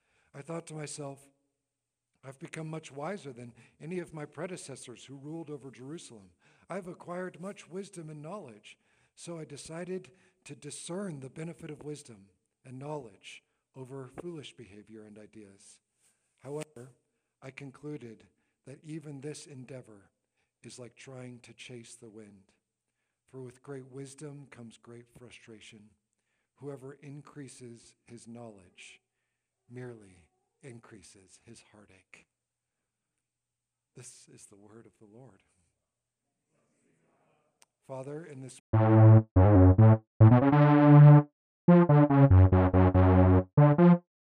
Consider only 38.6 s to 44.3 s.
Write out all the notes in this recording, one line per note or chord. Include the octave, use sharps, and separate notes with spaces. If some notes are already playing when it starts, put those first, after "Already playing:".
A2
F#2
G#2
F#2
A2
A2
B2
C#3
D3
F3
D3
C#3
F#2
F#2
F#2
F#2
D3
F3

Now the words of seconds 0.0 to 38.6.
I thought to myself, I've become much wiser than any of my predecessors who ruled over Jerusalem. I've acquired much wisdom and knowledge. So I decided to discern the benefit of wisdom and knowledge over foolish behavior and ideas. However, I concluded that even this endeavor is like trying to chase the wind. For with great wisdom comes great frustration. Whoever increases his knowledge merely increases his heartache. This is the word of the Lord. Father, in this